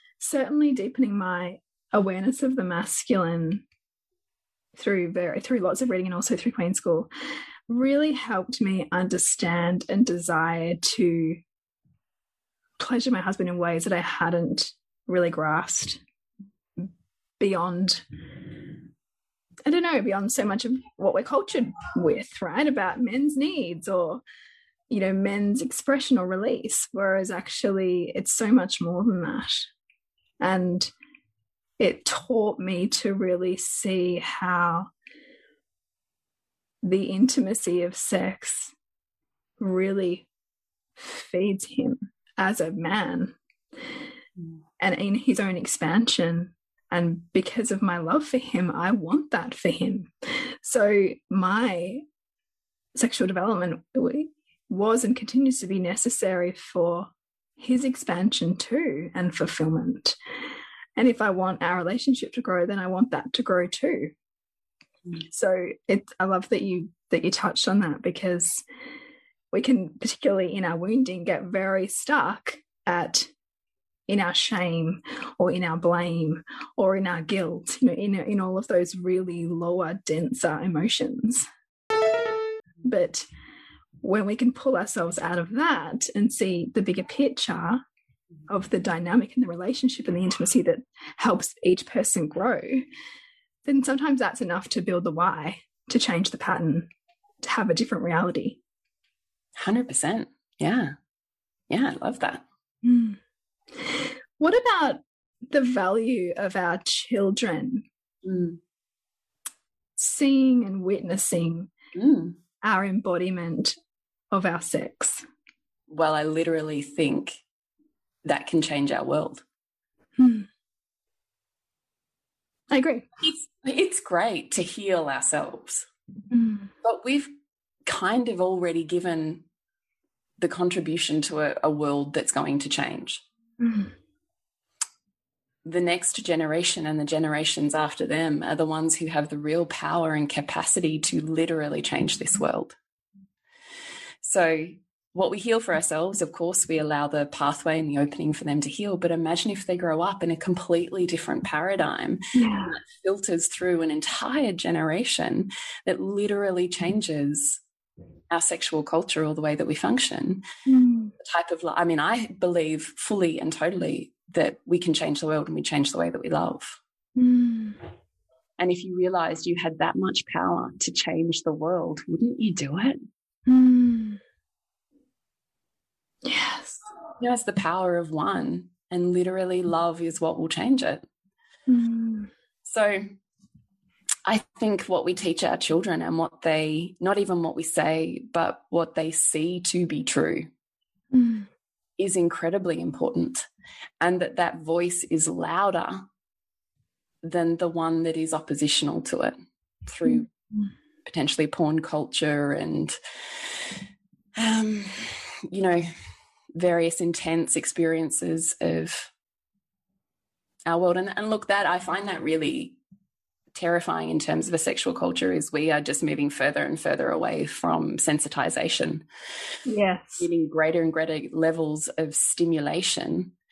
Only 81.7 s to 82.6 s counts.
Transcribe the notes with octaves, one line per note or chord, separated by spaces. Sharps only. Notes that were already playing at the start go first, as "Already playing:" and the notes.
A4
E5
A#4
A4